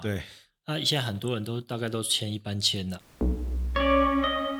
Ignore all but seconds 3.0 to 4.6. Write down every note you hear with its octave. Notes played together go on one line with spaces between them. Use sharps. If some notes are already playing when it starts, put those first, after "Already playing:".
B1
C#4 C#5 D5
D#5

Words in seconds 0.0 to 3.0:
对。那现在很多人都大概都签一般签了。